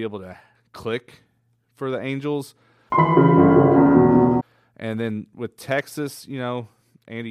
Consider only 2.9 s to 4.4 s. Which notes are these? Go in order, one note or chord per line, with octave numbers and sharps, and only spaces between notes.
C6
E3 B5
C#3
G1
C#3
E2
B2
B2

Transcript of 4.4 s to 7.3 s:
And then with Texas, you know, Andy,